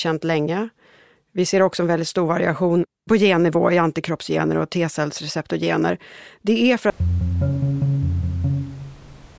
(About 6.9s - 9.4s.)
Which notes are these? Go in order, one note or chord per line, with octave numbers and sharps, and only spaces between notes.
F2
F2
C#3 C#4
C#3
C#3
F2
F2
C#3